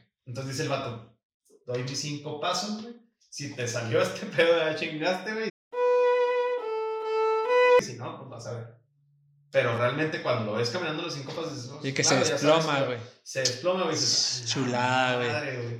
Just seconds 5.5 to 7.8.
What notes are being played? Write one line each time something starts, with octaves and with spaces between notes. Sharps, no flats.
B4
A4
A4
B4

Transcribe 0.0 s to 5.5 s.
Entonces dice el vato, doy mis cinco pasos, güey. Si te salió este pedo, ya chingaste, güey.